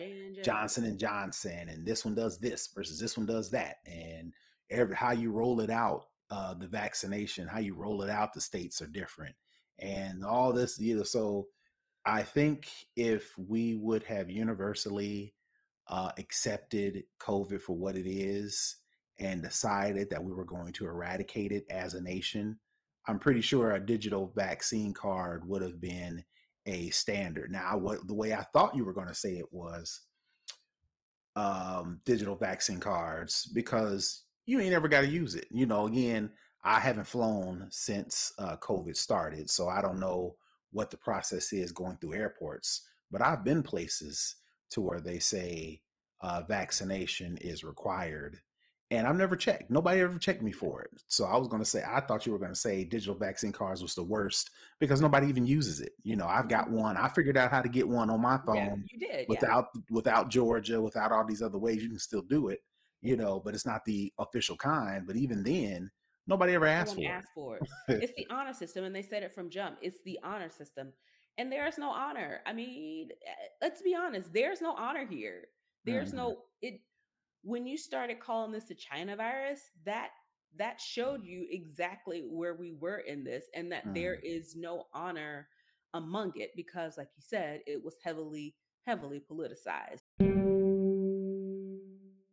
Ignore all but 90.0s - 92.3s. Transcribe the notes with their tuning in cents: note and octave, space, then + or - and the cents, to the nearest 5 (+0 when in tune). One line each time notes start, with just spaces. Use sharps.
G3 -25